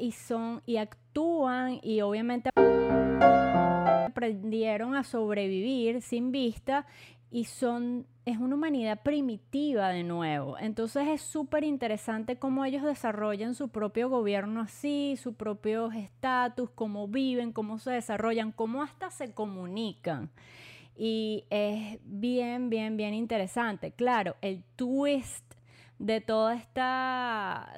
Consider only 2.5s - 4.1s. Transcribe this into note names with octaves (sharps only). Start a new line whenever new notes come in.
C2 G4 A#4
C2
C2 C#5 F5
F3
E5 G5